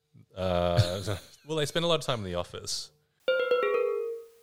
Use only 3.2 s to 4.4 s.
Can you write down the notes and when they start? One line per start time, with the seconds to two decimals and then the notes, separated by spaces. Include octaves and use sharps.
3.28 C5
3.40 B4
3.51 B4
3.63 G#4
3.74 A#4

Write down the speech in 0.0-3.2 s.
Uh, well, they spend a lot of time in the office.